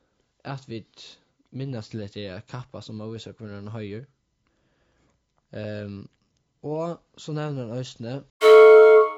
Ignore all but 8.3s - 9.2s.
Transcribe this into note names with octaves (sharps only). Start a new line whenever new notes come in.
D#4 A4 F5 C#6